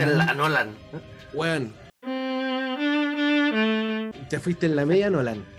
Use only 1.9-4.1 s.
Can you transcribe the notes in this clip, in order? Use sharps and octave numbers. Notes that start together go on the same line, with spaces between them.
C4
D4
D4
A3